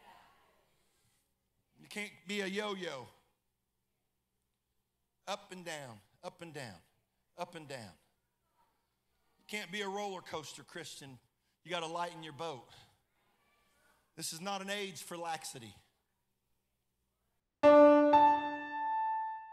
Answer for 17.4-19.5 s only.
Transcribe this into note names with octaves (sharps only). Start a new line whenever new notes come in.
D4
A5